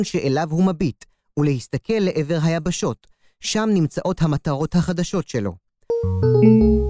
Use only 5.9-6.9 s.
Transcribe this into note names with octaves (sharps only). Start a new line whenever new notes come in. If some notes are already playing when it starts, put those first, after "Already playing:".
Already playing: A#4
F#2
B2 A4
G#4
A3 A4
C2 G#4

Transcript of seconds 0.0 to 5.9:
שאליו הוא מביט, ולהסתכל לעבר היבשות, שם נמצאות המטרות החדשות שלו.